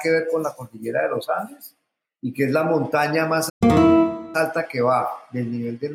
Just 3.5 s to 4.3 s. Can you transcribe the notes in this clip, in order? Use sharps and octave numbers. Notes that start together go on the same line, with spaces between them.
A#3
D#3
E4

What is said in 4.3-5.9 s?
alta que va del nivel del